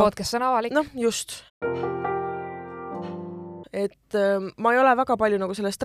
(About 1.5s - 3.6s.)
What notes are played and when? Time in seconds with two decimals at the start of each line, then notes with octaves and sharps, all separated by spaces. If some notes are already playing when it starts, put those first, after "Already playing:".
1.62 F2 C3 F3 A#4
1.83 G4
2.04 G4
2.91 G2 F3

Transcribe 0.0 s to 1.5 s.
podcast on avalik. noh, just,